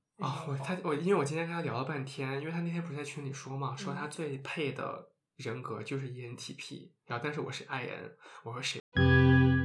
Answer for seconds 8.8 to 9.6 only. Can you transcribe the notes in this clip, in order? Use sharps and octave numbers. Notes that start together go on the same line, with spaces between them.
F2 C3 G4 B4 G#6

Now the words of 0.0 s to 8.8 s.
啊、我他我因为我今天跟他聊了半天，因为他那天不是在群里说嘛，说他最配的人格就是 E ENTP，然后但是我是 IN，我说谁？